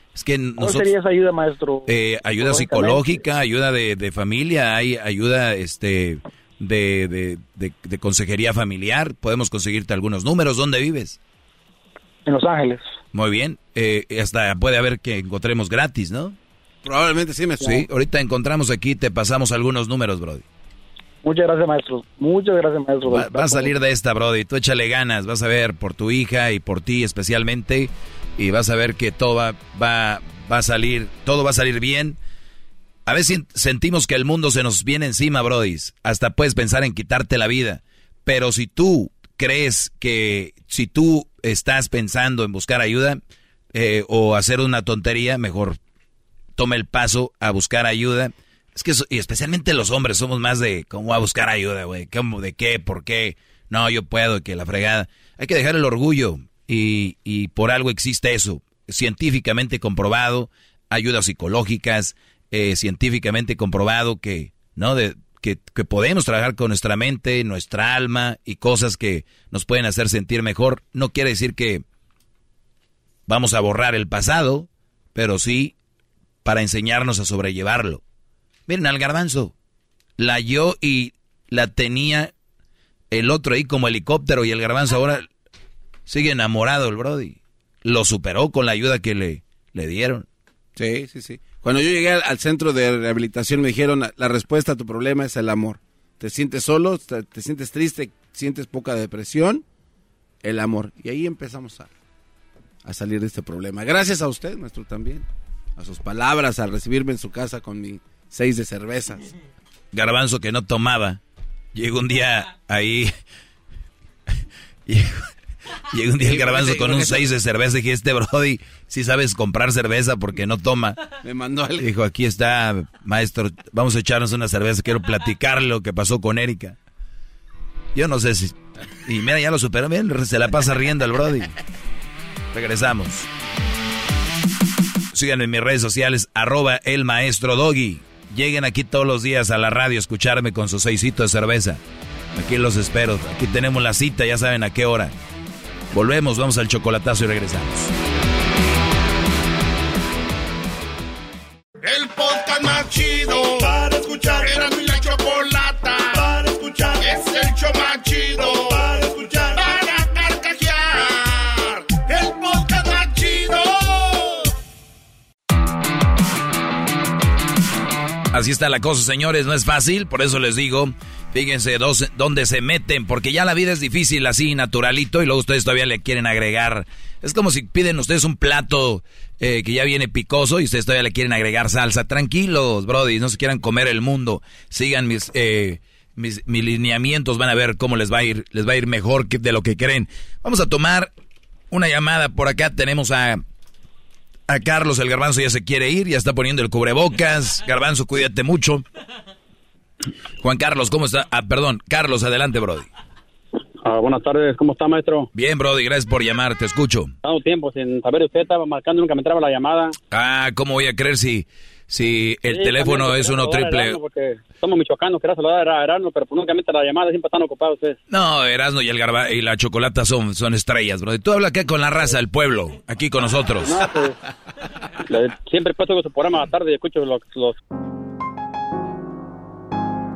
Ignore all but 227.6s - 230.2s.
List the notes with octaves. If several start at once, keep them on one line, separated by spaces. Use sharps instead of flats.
F#2 C#3 G#3 C4
C6
G#5
G#5
G#1 G#2 F3 C4 F#4
G#1 G#2 F3 C4 G#5